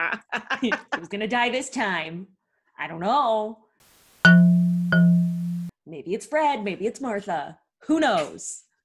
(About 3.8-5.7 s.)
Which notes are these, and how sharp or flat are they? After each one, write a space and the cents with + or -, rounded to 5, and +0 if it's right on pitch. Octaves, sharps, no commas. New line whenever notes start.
F3 +10
F3 -15